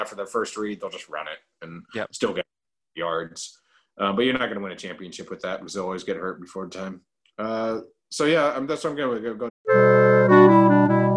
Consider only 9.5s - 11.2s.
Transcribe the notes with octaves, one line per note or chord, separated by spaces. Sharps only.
B2 G3 A4 C5
B2 G3 D4 F#4
E4
D4
B2 G3 E4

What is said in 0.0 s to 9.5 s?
after their first read they'll just run it and yep. still get yards. Uh, but you're not going to win a championship with that because they always get hurt before time. Uh, so yeah, I'm, that's what I'm going to go.